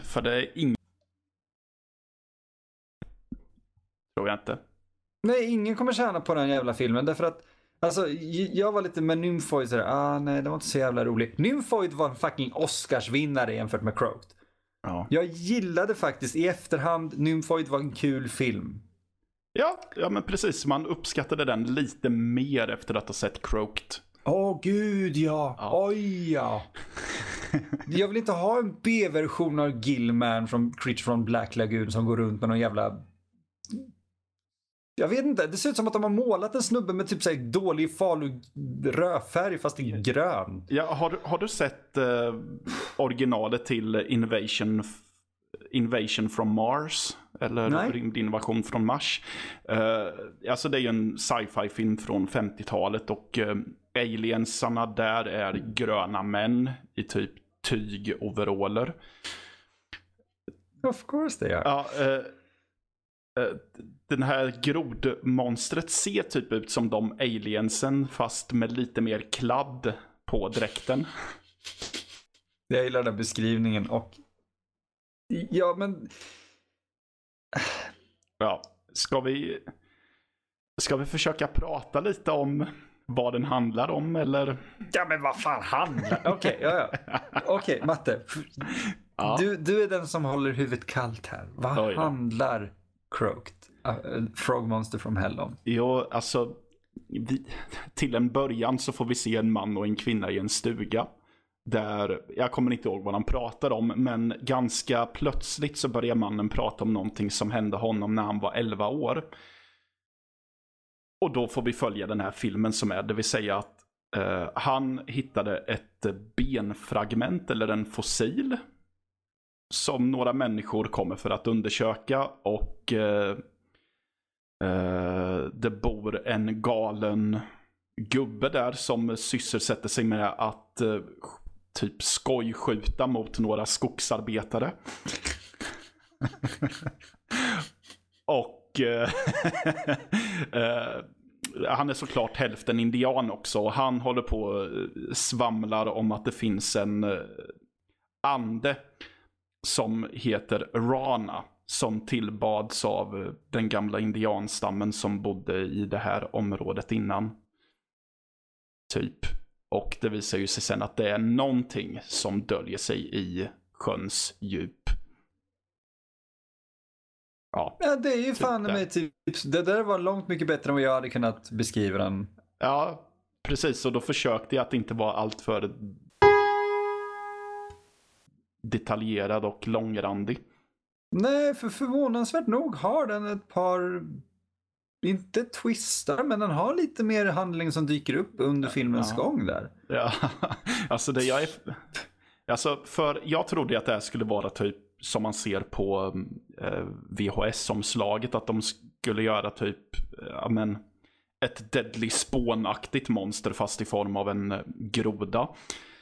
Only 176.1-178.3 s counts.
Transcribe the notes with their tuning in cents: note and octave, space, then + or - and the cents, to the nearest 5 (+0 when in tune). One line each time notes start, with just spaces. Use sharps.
G#4 -20 B5 -25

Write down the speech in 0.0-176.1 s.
För det är ingen... Tror jag inte. Nej, ingen kommer tjäna på den jävla filmen. Därför att, alltså, jag var lite med Nymphoid sådär, ah nej, det var inte så jävla roligt. Nymphoid var en fucking Oscarsvinnare jämfört med Croaked. Ja. Jag gillade faktiskt i efterhand, Nymphoid var en kul film. Ja, ja men precis. Man uppskattade den lite mer efter att ha sett Croaked. Åh oh, gud ja. ja. Oj ja. Jag vill inte ha en B-version av Gilman från Creature from Black Lagoon som går runt med någon jävla... Jag vet inte, det ser ut som att de har målat en snubbe med typ så dålig falu rödfärg fast i grön. Ja, har, har du sett uh, originalet till Invasion Invasion from Mars. Eller rymdinvasion från Mars. Uh, alltså det är ju en sci-fi film från 50-talet och uh, aliensarna där är gröna män i typ tygoveraller. Of course they are. Ja, uh, den här grodmonstret ser typ ut som de aliensen fast med lite mer kladd på dräkten. Jag gillar den beskrivningen och Ja, men... Ja, ska vi... Ska vi försöka prata lite om vad den handlar om eller? Ja men vad fan handlar Okej, okay, ja, ja. Okej, okay, Matte. Ja. Du, du är den som håller huvudet kallt här. Vad Oj, handlar Croaked, uh, Frog Monster from Hell om? Jo, alltså. Vi, till en början så får vi se en man och en kvinna i en stuga. Där, jag kommer inte ihåg vad han pratar om, men ganska plötsligt så börjar mannen prata om någonting som hände honom när han var 11 år. Och då får vi följa den här filmen som är, det vill säga att eh, han hittade ett benfragment eller en fossil. Som några människor kommer för att undersöka och eh, eh, det bor en galen gubbe där som sysselsätter sig med att eh, typ skojskjuta mot några skogsarbetare. och eh, eh, han är såklart hälften indian också. Och han håller på och eh, svamlar om att det finns en ande som heter Rana. Som tillbads av den gamla indianstammen som bodde i det här området innan. Typ Och det visar ju sig sen att det är någonting som döljer sig i sjöns djup. Ja, ja det är ju typ fan med typ, det där var långt mycket bättre än vad jag hade kunnat beskriva den. Ja, precis. Och då försökte jag att inte vara alltför